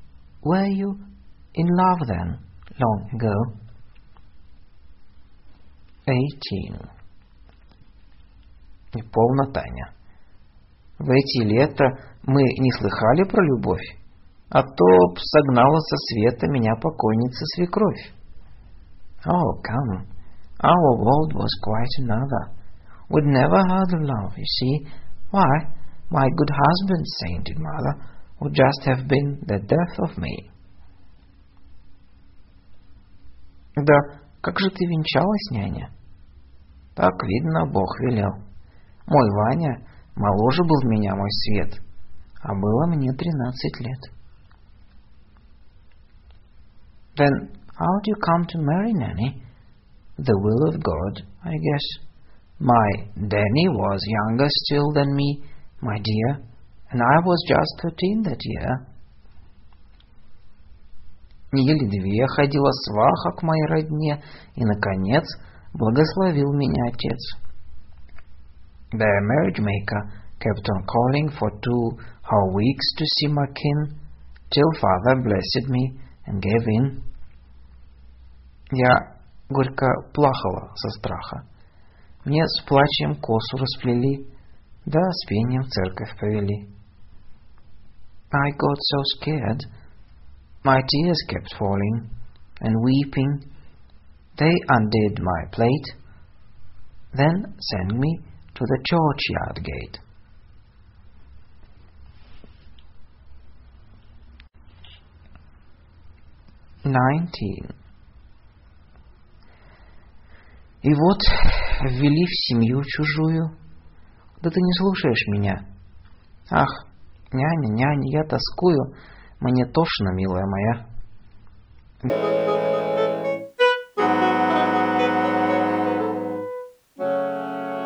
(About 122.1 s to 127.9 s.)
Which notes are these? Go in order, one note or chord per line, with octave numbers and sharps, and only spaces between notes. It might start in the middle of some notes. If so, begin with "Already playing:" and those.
Already playing: A2 E3 G#3 C#4
G#4
G#4
G#4
A4
C#5
B4
G#2 F#3 B3 G#4
F#4
E4
D#4
E4
G#4
B4
C#5
C#5
B4
A4
B4
C#3 F#3 A3 C#4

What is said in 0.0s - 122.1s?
were you in love then, long ago? Eighteen. Неполно, Таня. В эти лета мы не слыхали про любовь. А то б согнала со света меня покойница-свекровь. Oh, come. Our world was quite another. We'd never heard of love, you see. Why, my good husband, sainted mother, would just have been the death of me. Да как же ты венчалась, няня? Так видно, Бог велел. Мой Ваня моложе был меня, мой свет, а было мне тринадцать лет. Then how do you come to marry, Nanny? The will of God, I guess. My Danny was younger still than me, my dear, and I was just thirteen that year. Недели две ходила сваха к моей родне, и, наконец, благословил меня отец. The marriage maker kept on calling for two whole weeks to see my kin, till father blessed me and gave in. Я горько плакала со страха. Мне с плачем косу расплели, да с пением в церковь повели. I got so scared, my tears kept falling, and weeping, they undid my plate, then sent me to the churchyard gate. Nineteen. И вот ввели в семью чужую. Да ты не слушаешь меня. Ах, няня, няня, я тоскую, мне тошно, милая моя. And